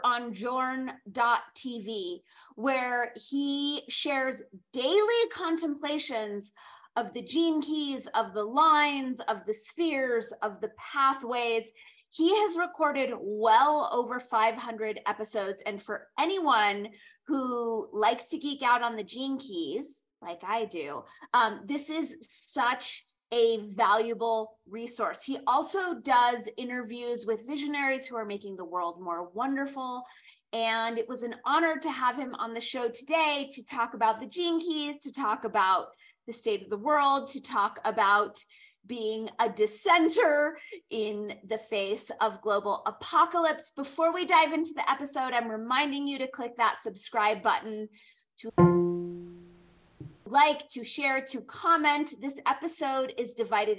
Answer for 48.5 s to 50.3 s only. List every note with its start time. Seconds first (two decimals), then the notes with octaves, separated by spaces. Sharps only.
48.58 F3 F4